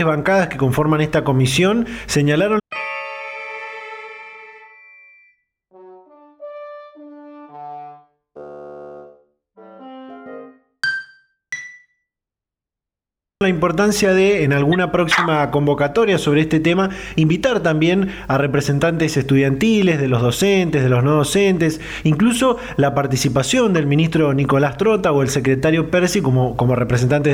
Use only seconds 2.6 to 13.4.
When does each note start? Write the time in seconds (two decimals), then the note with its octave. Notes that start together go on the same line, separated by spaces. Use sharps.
2.72 A4 C#5 D#5 B6 D7
5.72 F#3
6.06 D4
6.40 D5
6.97 D4
7.49 D3
8.35 D2
9.57 A2 G3
9.79 C4
10.08 G#4 F5
10.26 G#2 D#3 C4 C5 D#5
10.84 G6
11.52 B6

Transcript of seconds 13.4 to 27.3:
la importancia de, en alguna próxima convocatoria sobre este tema, invitar también a representantes estudiantiles, de los docentes, de los no docentes, incluso la participación del ministro Nicolás Trota o el secretario Percy como, como representantes